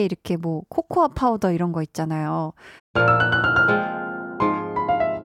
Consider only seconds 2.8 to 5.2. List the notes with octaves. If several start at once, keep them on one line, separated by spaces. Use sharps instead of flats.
A#2 F3 A#3 F6
E6
F#6
F#6
F6
F6
F3 G#3 C4 F4
G#2 F3 G#3 C6
B5
F5
E5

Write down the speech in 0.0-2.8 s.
이렇게 뭐 코코아 powder 이런 거 있잖아요.